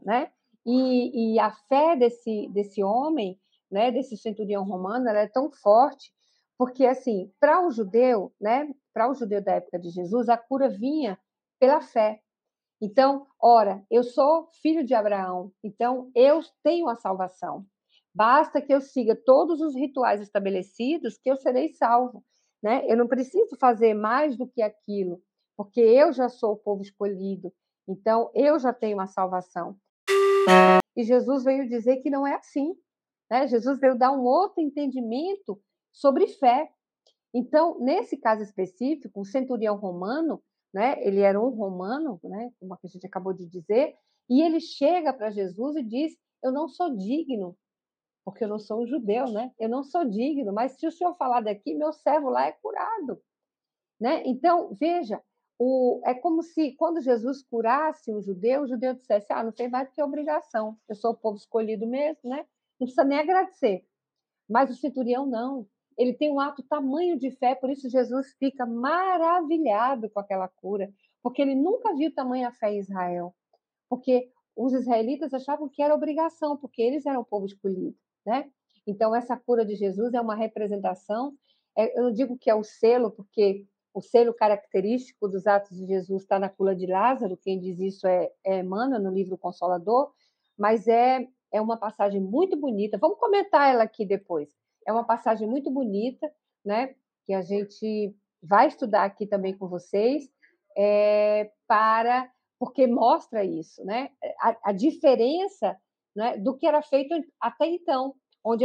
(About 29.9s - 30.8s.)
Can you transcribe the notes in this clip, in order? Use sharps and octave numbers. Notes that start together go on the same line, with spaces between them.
G4
F#3 D#5